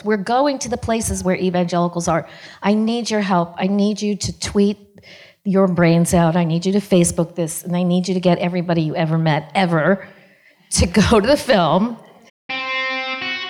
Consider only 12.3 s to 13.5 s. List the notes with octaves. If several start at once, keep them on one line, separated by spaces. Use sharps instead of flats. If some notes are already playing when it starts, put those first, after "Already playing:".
C4
F#4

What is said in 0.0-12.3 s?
We're going to the places where evangelicals are. I need your help. I need you to tweet your brains out. I need you to Facebook this, and I need you to get everybody you ever met ever to go to the film